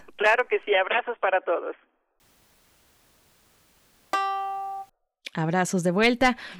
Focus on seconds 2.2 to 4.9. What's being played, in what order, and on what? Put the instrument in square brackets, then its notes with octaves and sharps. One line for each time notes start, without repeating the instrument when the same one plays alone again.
[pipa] G4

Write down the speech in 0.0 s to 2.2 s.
Cla- Claro que sí, abrazos para todos.